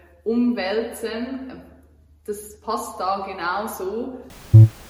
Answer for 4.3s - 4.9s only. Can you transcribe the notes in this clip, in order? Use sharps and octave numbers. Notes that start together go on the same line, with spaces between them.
A2